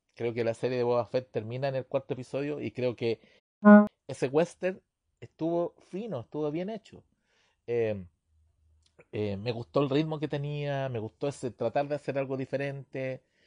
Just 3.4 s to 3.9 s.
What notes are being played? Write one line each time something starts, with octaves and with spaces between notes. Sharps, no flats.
G#3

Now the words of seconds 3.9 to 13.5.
ese western estuvo fino, estuvo bien hecho. Em, eh, me gustó el ritmo que tenía, me gustó ese tratar de hacer algo diferente.